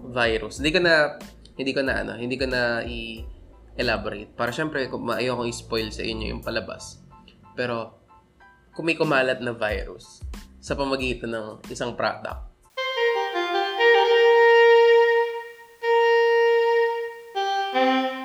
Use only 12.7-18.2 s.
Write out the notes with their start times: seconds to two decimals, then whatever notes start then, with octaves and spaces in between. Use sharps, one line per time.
12.78 C5
12.97 A#4
13.16 G4
13.34 F4
13.54 G4
13.79 A#4
13.95 G4
14.05 A#4
15.83 A#4
17.36 G4
17.74 C4